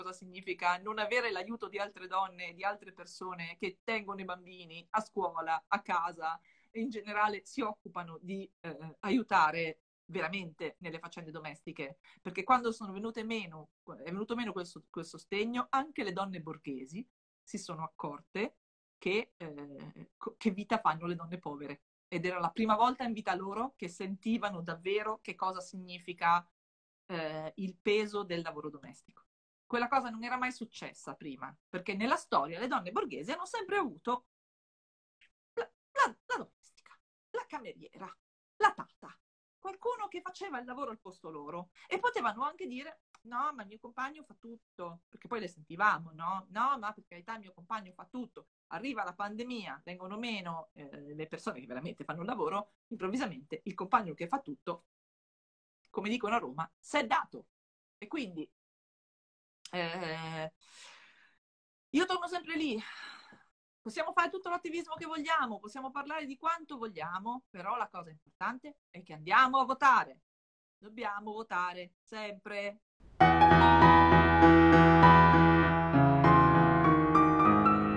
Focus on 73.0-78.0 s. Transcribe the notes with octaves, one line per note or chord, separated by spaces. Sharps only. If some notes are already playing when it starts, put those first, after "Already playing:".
E2 F#5
G#5
E2
A#5
E2 B5
E2
E3
E3
E2 B5
E3
E3
C#3
E2 C6
E2
D#3 C#6
D#3 D6
D6
G#2 D#6
E6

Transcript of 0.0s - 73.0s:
cosa significa non avere l'aiuto di altre donne, di altre persone che tengono i bambini a scuola, a casa e in generale si occupano di eh, aiutare veramente nelle faccende domestiche, perché quando meno, è venuto meno quel, quel sostegno, anche le donne borghesi si sono accorte che, eh, che vita fanno le donne povere. Ed era la prima volta in vita loro che sentivano davvero che cosa significa eh, il peso del lavoro domestico. Quella cosa non era mai successa prima, perché nella storia le donne borghesi hanno sempre avuto la, la, la domestica, la cameriera, la tata, che faceva il lavoro al posto loro e potevano anche dire no ma il mio compagno fa tutto perché poi le sentivamo no no ma per carità il mio compagno fa tutto arriva la pandemia, vengono meno eh, le persone che veramente fanno il lavoro, improvvisamente il compagno che fa tutto, come dicono a Roma, si è dato. E quindi eh, io torno sempre lì. Possiamo fare tutto l'attivismo che vogliamo, possiamo parlare di quanto vogliamo, però la cosa importante è che andiamo a votare. Dobbiamo votare sempre.